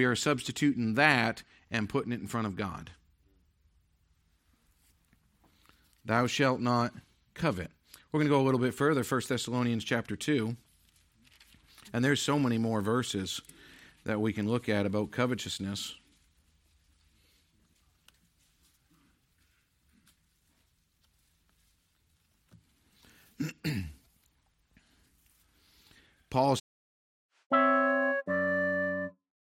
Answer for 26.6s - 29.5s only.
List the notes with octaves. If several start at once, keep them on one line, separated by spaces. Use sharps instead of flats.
C4 C#5 E5
F#2 D5